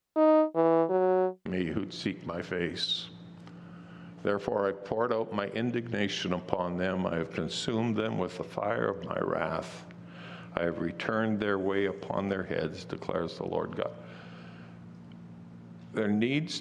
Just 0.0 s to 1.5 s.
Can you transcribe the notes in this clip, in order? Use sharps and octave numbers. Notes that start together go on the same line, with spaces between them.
D#4
E3
F#3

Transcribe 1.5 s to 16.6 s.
me, who'd seek my face. Therefore, I poured out my indignation upon them. I have consumed them with the fire of my wrath. I have returned their way upon their heads, declares the Lord God there needs